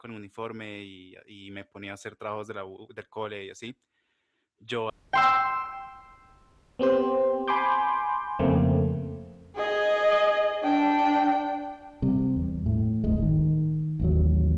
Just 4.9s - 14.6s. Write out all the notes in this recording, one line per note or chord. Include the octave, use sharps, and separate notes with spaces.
G5 C6 E6
B3 C4 G4 C5
G#5 B5 C6 D6 G6
F2 C#3 A3 A#3 C4
G#4 D#5
D4 G5
C3 G3
E2
A2
D1 G1 G#3
D#3
A1 D#2 F#3